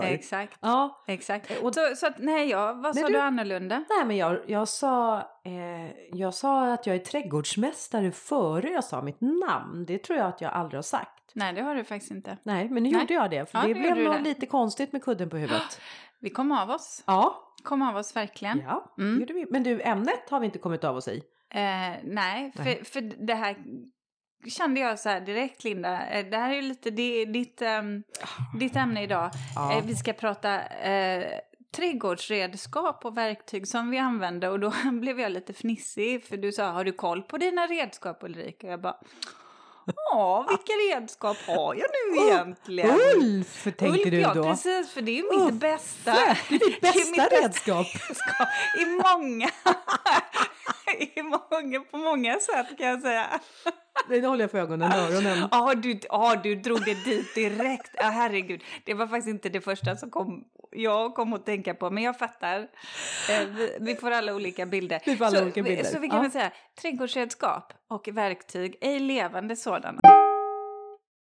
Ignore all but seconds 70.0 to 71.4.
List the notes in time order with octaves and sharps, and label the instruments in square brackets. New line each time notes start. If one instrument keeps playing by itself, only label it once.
[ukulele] G#4 G5